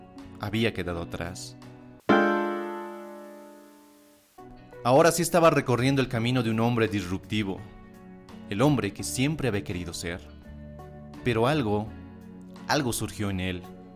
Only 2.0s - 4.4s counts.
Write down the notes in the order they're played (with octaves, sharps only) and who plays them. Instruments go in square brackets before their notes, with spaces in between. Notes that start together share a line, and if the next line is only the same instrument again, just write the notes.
[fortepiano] G#3 D4 A4 [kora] F4 G5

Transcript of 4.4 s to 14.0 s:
Ahora sí estaba recorriendo el camino de un hombre disruptivo, el hombre que siempre había querido ser. Pero algo, algo surgió en él,